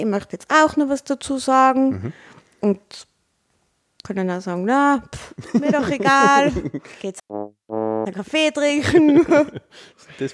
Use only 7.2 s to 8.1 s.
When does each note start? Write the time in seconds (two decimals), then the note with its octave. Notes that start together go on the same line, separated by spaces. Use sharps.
7.30 G#2
7.71 A2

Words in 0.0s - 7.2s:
ich möchte jetzt auch noch was dazu sagen. Und können auch sagen, na, pff, mir doch egal, geht's